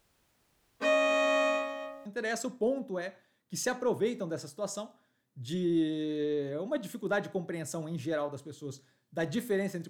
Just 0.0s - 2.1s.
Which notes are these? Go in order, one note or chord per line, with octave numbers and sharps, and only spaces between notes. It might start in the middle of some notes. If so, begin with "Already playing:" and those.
C#4 D#5